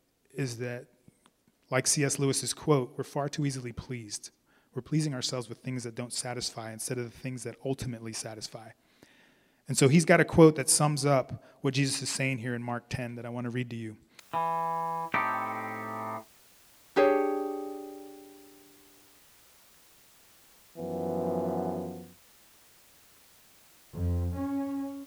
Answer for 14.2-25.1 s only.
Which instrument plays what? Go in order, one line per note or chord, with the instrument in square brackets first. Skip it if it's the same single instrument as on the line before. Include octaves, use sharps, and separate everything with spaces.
[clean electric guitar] E3
A2 C4 D#4 G4 A4 G5
[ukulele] D4 G4 G#4 C#5
[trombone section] F#2 E3 F3 B3
[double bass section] F2
C#4